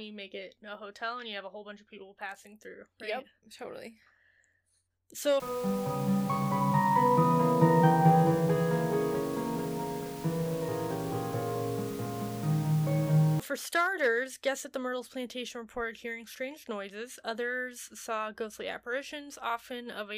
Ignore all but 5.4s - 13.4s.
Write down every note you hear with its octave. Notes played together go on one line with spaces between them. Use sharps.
B3 D#6
G3
C#3 D#6
G3
C#3 C#6
C#3 B5
C#3 A#5
B3 B5
E3 D#6
A#3 B5
E3 A#5
E3 G5
E3 G#4
E3
E3 G#4
A#3
C#4 G#4
C#4
A#3
A#3
A#3
A#3
E3
C#4
A#4
A#2 G#4
C#4 G4
A#2 G#4
A#2 C#5
C#4
G#3
A#2
G#3
D#3 D#5
D#3
D#3 C#5
D#3